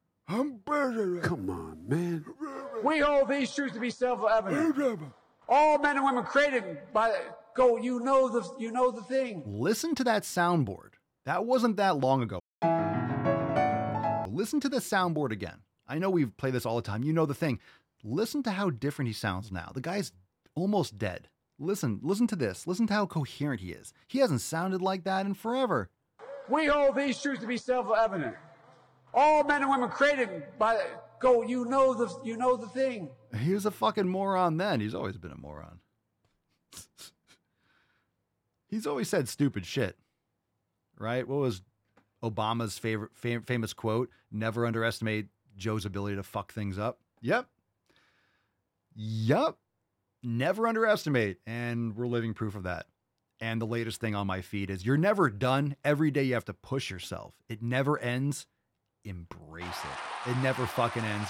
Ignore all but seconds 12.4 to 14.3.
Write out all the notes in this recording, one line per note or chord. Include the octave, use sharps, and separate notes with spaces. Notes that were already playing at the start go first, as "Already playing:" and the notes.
E3 E5 G#5
G#2
B2
C#2
E3 C#5 E5
F#2
E5
A2 D5 F#5
A2
G#1
A5
E5 G#5